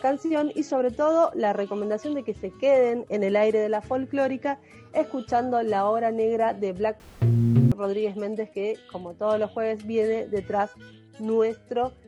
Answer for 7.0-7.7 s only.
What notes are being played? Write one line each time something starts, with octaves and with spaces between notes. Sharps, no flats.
A#2
C3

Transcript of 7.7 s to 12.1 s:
Rodríguez Méndez que como todos los jueves viene detrás nuestro